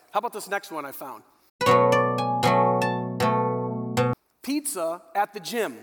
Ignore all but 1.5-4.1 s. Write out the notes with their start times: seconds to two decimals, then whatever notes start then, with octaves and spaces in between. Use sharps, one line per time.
1.61 B4
1.66 B2 F#3 A3 C#5
1.92 D5
2.18 G#5
2.43 B2 F#3 A3 G#5
2.82 A5
3.20 B2 A3
3.97 B2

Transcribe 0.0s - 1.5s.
How about this next one I found?